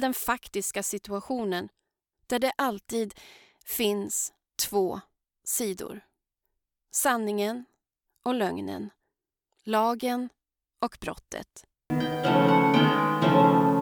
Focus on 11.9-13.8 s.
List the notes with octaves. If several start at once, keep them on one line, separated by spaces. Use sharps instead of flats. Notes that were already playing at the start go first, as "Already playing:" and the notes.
Already playing: D#3 B3
G5
C#3 F3 A3 F#5
F#5
D#3 G#3 B3 G5
C#3 F3 A3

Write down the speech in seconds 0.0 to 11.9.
den faktiska situationen där det alltid finns två sidor. Sanningen och lögnen. Lagen och brottet.